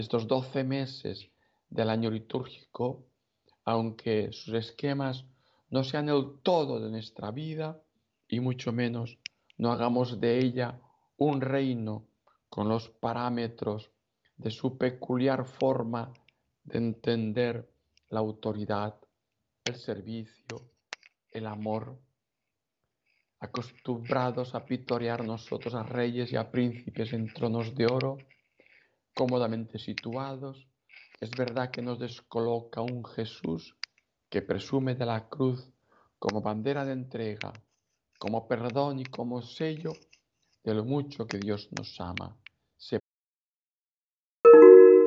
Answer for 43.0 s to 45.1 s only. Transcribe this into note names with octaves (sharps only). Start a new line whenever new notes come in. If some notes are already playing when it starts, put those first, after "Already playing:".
A#4
D#4
F#4